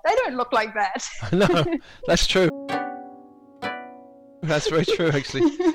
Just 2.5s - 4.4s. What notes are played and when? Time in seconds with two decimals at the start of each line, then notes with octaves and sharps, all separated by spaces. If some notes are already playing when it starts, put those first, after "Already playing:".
Already playing: C#4
2.69 B3 D4 G4 C#5
3.62 B3 E4 B4 D5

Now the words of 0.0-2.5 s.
They don't look like that. No that's true.